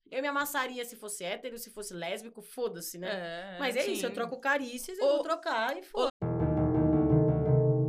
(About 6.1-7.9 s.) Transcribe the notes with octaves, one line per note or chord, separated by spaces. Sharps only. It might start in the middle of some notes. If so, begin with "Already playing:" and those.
E1
D#2 D#3
E1
D#2 D#3
D2
C3 D#3
D2
C3 D#3